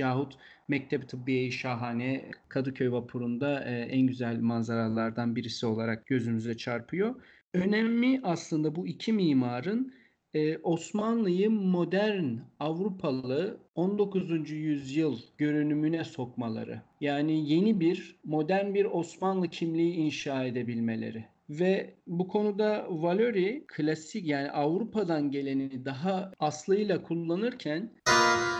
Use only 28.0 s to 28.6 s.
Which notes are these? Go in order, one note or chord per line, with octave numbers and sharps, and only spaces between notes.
A#3 F4 B4 D#5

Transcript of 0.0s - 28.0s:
Yahut Mektep Tıbbiye Şahane Kadıköy vapurunda e, en güzel manzaralardan birisi olarak gözümüze çarpıyor. Önemli aslında bu iki mimarın e, Osmanlı'yı modern Avrupalı 19. yüzyıl görünümüne sokmaları. Yani yeni bir modern bir Osmanlı kimliği inşa edebilmeleri. Ve bu konuda Valery klasik yani Avrupa'dan geleni daha aslıyla kullanırken